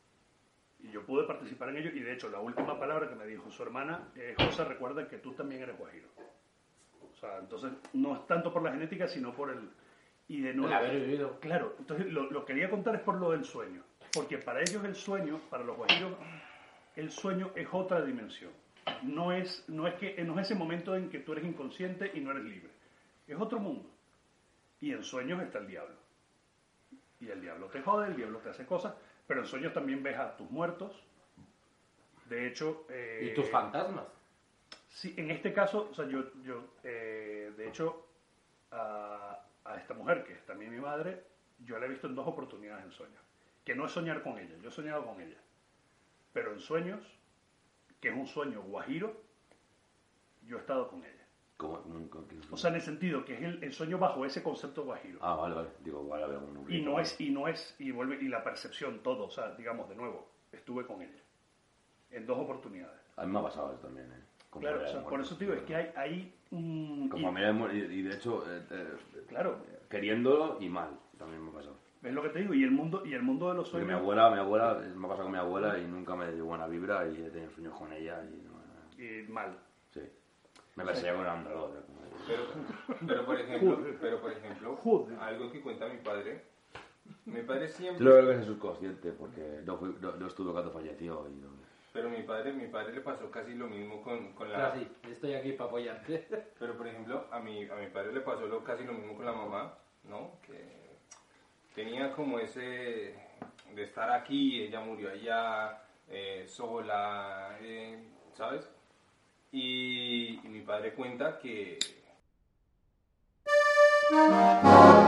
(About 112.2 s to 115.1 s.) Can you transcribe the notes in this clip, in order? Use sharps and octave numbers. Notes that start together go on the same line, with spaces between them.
D5
D#4
G3 A#3
G2 B2 F3 G#3 C#4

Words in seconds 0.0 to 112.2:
Y yo pude participar en ello. Y de hecho, la última palabra que me dijo su hermana es: José, recuerda que tú también eres guajiro. O sea, entonces no es tanto por la genética, sino por el. Y de nuevo. El haber vivido. Claro, entonces lo, lo quería contar es por lo del sueño. Porque para ellos el sueño, para los guajiros, el sueño es otra dimensión. No es, no es que no es ese momento en que tú eres inconsciente y no eres libre. Es otro mundo. Y en sueños está el diablo. Y el diablo te jode, el diablo te hace cosas, pero en sueños también ves a tus muertos. De hecho... eh, ¿Y tus fantasmas? Sí, en este caso, o sea, yo, yo eh, de hecho, a, a esta mujer, que es también mi madre, yo la he visto en dos oportunidades en sueños. Que no es soñar con ella, yo he soñado con ella. Pero en sueños, que es un sueño guajiro, yo he estado con ella. Como- como- como- O sea, en el sentido que es el, el sueño bajo ese concepto guajiro. Ah, vale, vale. Digo, vale, ver, un Y no es, y no es, y vuelve, y la percepción, todo, o sea, digamos, de nuevo, estuve con ella. En dos oportunidades. A mí me ha pasado eso también, ¿eh? Con Claro, o sea, por eso te digo, es que hay, hay un... Con y- y, y de hecho, eh, eh, Claro, queriéndolo y mal, también me ha pasado. Es lo que te digo, y el mundo, y el mundo de los Porque mi sueños... abuela, mi abuela, me ha pasado con mi abuela y nunca me dio buena vibra y he tenido sueños con ella y no, Y mal. sí. Me perseguía con el andador. Como- Pero, pero por ejemplo, pero por ejemplo, Joder. algo que cuenta mi padre, mi padre siempre, Yo creo que es subconsciente porque no, fui- no, no estuve cuando falleció y no... pero mi padre, mi padre le pasó casi lo mismo con, con la, sí, estoy aquí para apoyarte. Pero, por ejemplo, a mi, a mi padre le pasó lo, casi lo mismo con la mamá, ¿no? Que tenía como ese de estar aquí, ella murió allá, eh, sola, eh, ¿sabes? Y, y mi padre cuenta que,